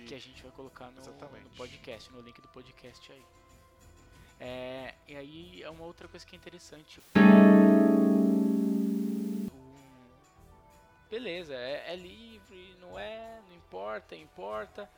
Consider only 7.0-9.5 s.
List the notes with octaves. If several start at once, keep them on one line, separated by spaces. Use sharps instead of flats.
G3 A3 C#4 D#4 G#4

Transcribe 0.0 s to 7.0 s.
que a gente vai colocar no, no podcast, no link do podcast aí. É, e aí é uma outra coisa que é interessante.